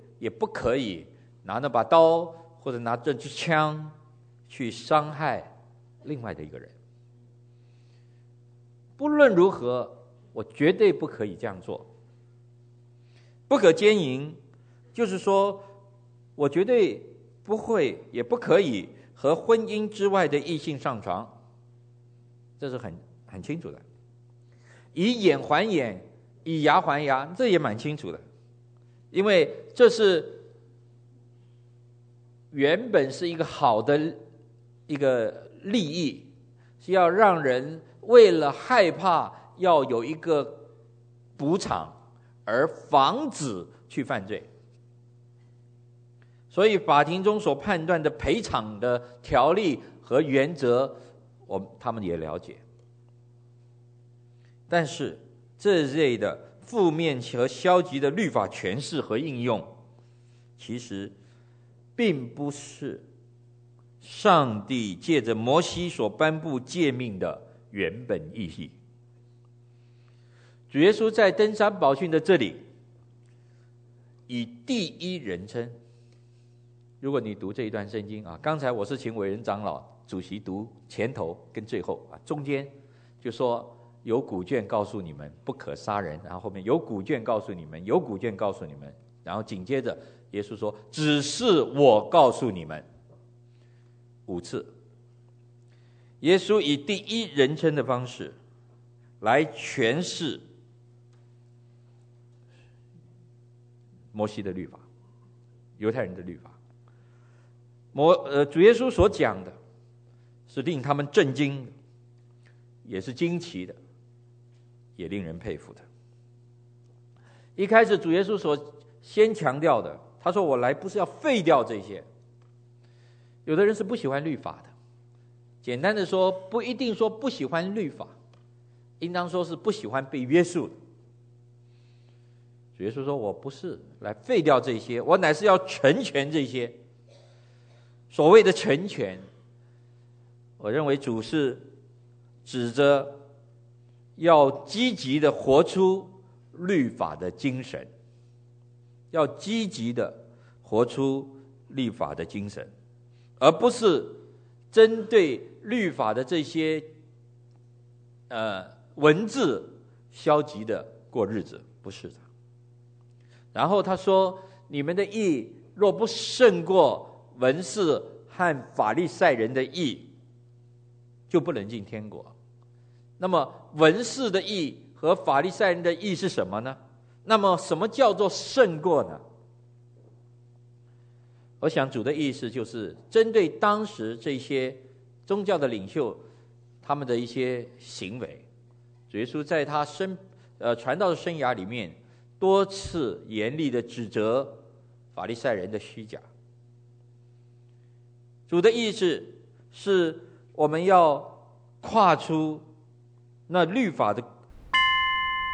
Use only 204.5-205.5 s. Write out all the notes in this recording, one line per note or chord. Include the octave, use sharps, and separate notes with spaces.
C6 A6 C7 F#7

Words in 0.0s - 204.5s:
也不可以拿那把刀或者拿这支枪去伤害另外的一个人。不论如何，我绝对不可以这样做。不可奸淫，就是说我绝对不会也不可以和婚姻之外的异性上床，这是很很清楚的。以眼还眼，以牙还牙，这也蛮清楚的，因为这是原本是一个好的一个利益，是要让人为了害怕要有一个补偿而防止去犯罪，所以法庭中所判断的赔偿的条例和原则，我他们也了解。但是这类的负面和消极的律法诠释和应用，其实并不是上帝借着摩西所颁布诫命的原本意义。主耶稣在登山宝训的这里，以第一人称。如果你读这一段圣经啊，刚才我是请伟人长老主席读前头跟最后啊，中间就说。有古卷告诉你们不可杀人，然后后面有古卷告诉你们，有古卷告诉你们，然后紧接着耶稣说：“只是我告诉你们。”五次，耶稣以第一人称的方式来诠释摩西的律法，犹太人的律法。摩呃，主耶稣所讲的是令他们震惊，也是惊奇的，也令人佩服的。一开始，主耶稣所先强调的，他说：“我来不是要废掉这些。”有的人是不喜欢律法的，简单的说，不一定说不喜欢律法，应当说是不喜欢被约束的。主耶稣说：“我不是来废掉这些，我乃是要成全这些。”所谓的成全，我认为主是指着要积极的活出律法的精神，要积极的活出律法的精神。而不是针对律法的这些呃文字消极的过日子，不是的。然后他说：“你们的义若不胜过文士和法利赛人的义，就不能进天国。”那么文士的义和法利赛人的义是什么呢？那么什么叫做胜过呢？我想主的意思就是针对当时这些宗教的领袖，他们的一些行为，主耶稣在他生呃传道的生涯里面，多次严厉的指责法利赛人的虚假。主的意思是我们要跨出那律法的